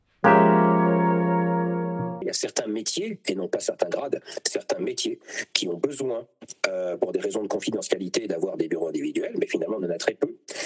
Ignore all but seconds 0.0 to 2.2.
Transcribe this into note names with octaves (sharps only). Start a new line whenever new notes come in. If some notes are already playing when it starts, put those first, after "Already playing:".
F3 G#3 A#3 C#4 G4 A#4 C#5 E5